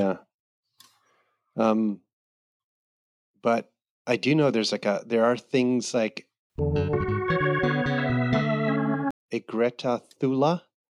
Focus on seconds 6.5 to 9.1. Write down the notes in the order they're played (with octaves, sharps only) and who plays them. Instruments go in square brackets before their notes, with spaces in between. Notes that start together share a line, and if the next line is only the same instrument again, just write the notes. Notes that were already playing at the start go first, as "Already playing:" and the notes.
[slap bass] E2 [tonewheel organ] D3
[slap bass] F#2
[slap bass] G#2 [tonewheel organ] F#4
[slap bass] F#2
G#2
[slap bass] E3 [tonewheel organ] C#5
[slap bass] D3
[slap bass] D3 [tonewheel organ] B3
[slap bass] C#3
[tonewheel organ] E5
[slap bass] B2
[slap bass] D3 [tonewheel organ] A3
[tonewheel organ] C#4